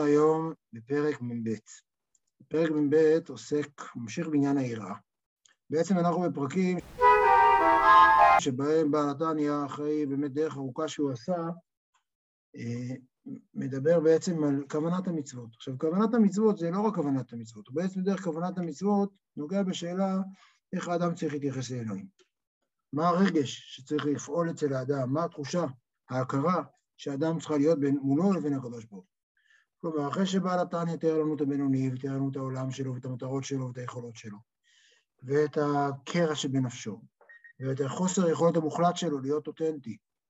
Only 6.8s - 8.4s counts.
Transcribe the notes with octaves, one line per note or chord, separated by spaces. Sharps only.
G#4 B4
G4 G5 A#5
E4 C#6
A5 C6 D#6 G#6
D#5 F5 G5 G#5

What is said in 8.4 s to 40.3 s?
שבהם בעל התניא, אחרי באמת דרך ארוכה שהוא עשה, אה, מדבר בעצם על כוונת המצוות. עכשיו, כוונת המצוות זה לא רק כוונת המצוות, הוא בעצם דרך כוונת המצוות נוגע בשאלה איך האדם צריך להתייחס לאלוהים. מה הרגש שצריך לפעול אצל האדם, מה התחושה, ההכרה שהאדם צריכה להיות בין מולו לבין הקדוש ברוך כלומר, אחרי שבעל התניא תיאר לנו את הבינוני, ותיאר לנו את העולם שלו, ואת המטרות שלו, ואת היכולות שלו, ואת הקרע שבנפשו, ואת החוסר היכולת המוחלט שלו להיות אותנטי,